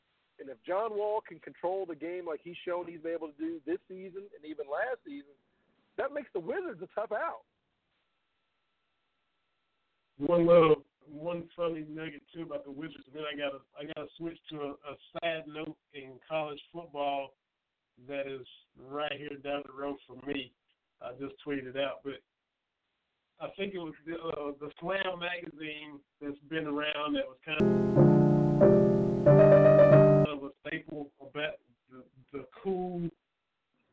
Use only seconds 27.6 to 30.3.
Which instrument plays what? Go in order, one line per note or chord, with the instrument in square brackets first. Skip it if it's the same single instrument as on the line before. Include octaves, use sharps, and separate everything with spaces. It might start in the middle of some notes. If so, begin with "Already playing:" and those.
Already playing: [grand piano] C3 F3 G#3
D3 F3 G#3
C3 F3 G#3 D5
D3 G3 D5
D#5
D5
D#5
D5
D3 G3 D#5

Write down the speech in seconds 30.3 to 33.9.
of a staple about the, the cool,